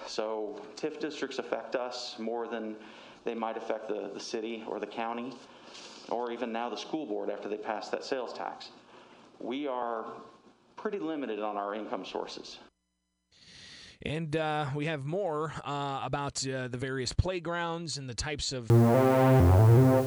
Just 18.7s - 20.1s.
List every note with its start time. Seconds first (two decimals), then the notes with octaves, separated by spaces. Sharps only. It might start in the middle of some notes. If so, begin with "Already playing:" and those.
Already playing: A#2
18.94 C3
19.40 F2
19.49 F#2
19.59 A2
19.68 A#2
19.77 C3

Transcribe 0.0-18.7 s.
So TIF districts affect us more than they might affect the, the city or the county, or even now the school board after they pass that sales tax. We are pretty limited on our income sources. And uh, we have more uh, about uh, the various playgrounds and the types of